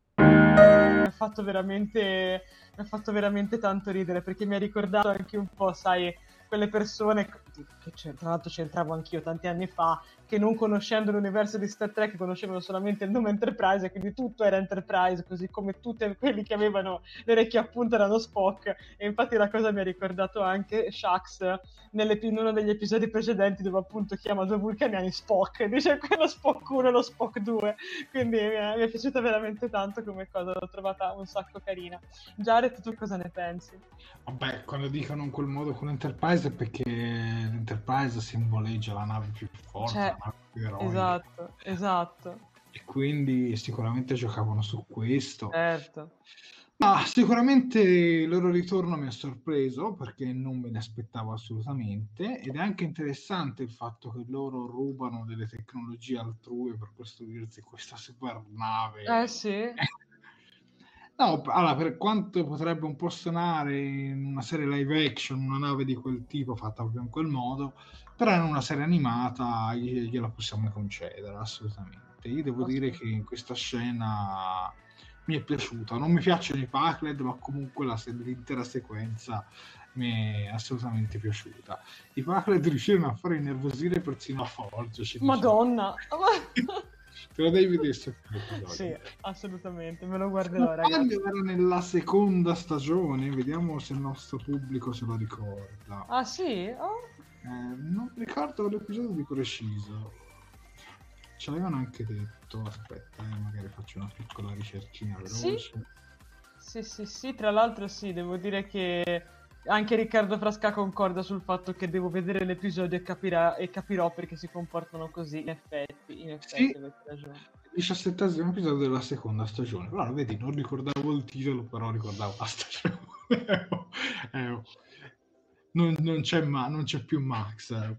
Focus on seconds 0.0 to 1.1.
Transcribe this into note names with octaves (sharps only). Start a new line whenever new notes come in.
D#2 D#3 G#3
D#5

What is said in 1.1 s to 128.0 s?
ha fatto veramente mi ha fatto veramente tanto ridere perché mi ha ricordato anche un po' sai quelle persone che tra l'altro c'entravo anch'io tanti anni fa che non conoscendo l'universo di Star Trek conoscevano solamente il nome Enterprise e quindi tutto era Enterprise così come tutti quelli che avevano le orecchie a punta erano Spock. E infatti la cosa mi ha ricordato anche Shax in uno degli episodi precedenti dove appunto chiama due vulcaniani Spock. Dice quello Spock 1 e lo Spock 2 quindi mi è, mi è piaciuta veramente tanto come cosa l'ho trovata un sacco carina. Jared tu cosa ne pensi? Vabbè, quando dicono in quel modo con l'Enterprise perché l'Enterprise simboleggia la nave più forte, Cioè, la nave più eroica. esatto esatto E quindi sicuramente giocavano su questo. certo Ma sicuramente il loro ritorno mi ha sorpreso perché non me ne aspettavo assolutamente ed è anche interessante il fatto che loro rubano delle tecnologie altrui per costruirsi questa super nave. eh sì No, allora, per quanto potrebbe un po' suonare in una serie live action, una nave di quel tipo fatta proprio in quel modo, però in una serie animata gli- gliela possiamo concedere assolutamente. Io devo dire che in questa scena mi è piaciuta. Non mi piacciono i Pacled, ma comunque la l'intera sequenza mi è assolutamente piaciuta. I Pacled riuscirono a fare innervosire persino la Forge. ci dice. Te lo devi vedere quell'episodio. sì assolutamente me lo guarderò ragazzi era nella seconda stagione, vediamo se il nostro pubblico se lo ricorda. ah sì? Oh. Eh, non ricordo l'episodio di preciso. Ce l'avevano anche detto. Aspetta, eh, magari faccio una piccola ricerchina veloce. Sì? Sì, sì, sì, tra l'altro sì, devo dire che anche Riccardo Frasca concorda sul fatto che devo vedere l'episodio e, capirà, e capirò perché si comportano così, in effetti, in effetti Sì. Diciassettesimo episodio della seconda stagione. Però vedi, non ricordavo il titolo, però ricordavo la stagione. Eh, non, non c'è ma- non c'è più Max,